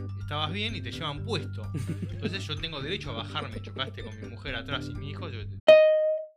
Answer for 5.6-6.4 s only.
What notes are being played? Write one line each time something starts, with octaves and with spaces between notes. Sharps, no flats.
D#5